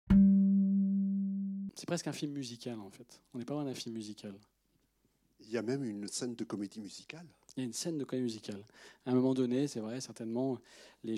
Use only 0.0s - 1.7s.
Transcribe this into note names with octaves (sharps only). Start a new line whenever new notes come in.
G3